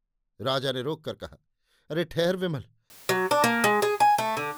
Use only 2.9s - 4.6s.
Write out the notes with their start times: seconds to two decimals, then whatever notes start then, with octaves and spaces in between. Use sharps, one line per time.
3.09 F#3
3.31 D4
3.44 A#3
3.64 G#3
3.82 G#4
4.00 G#5
4.18 A3
4.37 D3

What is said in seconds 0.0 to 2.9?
राजा ने रोक कर कहा, अरे ठहर विमल,